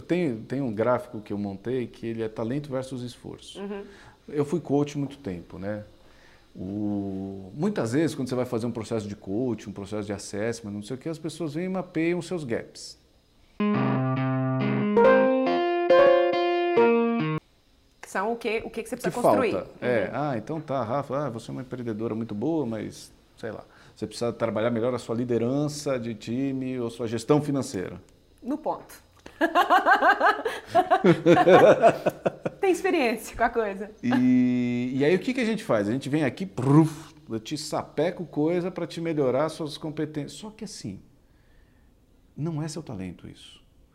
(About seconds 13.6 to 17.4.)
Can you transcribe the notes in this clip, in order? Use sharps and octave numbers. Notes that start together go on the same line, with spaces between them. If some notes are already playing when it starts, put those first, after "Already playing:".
Already playing: G#3
C3
C3
G#3
A#4
C4 C5
F4
F4 C5
C#5
C5
F4
A#3 A#4
D#3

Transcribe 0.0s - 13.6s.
tenho, tenho um gráfico que eu montei que ele é talento versus esforço. Uhum. Eu fui coach muito tempo, né? O... Muitas vezes, quando você vai fazer um processo de coach, um processo de assessment, não sei o que, as pessoas vêm e mapeiam os seus gaps.